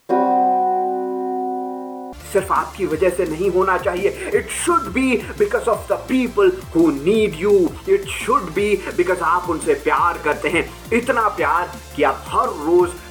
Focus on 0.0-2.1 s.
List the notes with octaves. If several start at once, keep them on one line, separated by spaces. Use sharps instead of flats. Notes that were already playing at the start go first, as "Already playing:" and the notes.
G3 C4 F#4 D#6